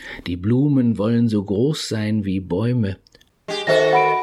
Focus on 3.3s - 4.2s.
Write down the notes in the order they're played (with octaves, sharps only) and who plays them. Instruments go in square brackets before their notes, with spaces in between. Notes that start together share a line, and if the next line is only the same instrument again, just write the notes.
[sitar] G#3 G4
[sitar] D#3 F#4 A4 [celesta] C5 E5 A#6
[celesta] F#5 B5 D7